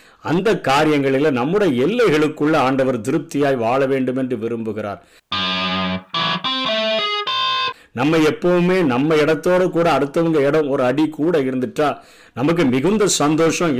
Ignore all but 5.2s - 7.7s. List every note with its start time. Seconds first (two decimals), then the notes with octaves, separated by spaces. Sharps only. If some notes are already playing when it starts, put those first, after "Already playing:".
5.32 F#2
6.14 E3 F#3
6.45 C4
6.66 A3 E5
6.99 G#4
7.27 B4 C6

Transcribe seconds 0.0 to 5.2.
அந்த காரியங்களில் நம்முடைய எல்லைகளுக்குள்ள ஆண்டவர் திருப்தியாய் வாழ வேண்டும் என்று விரும்புகிறார்.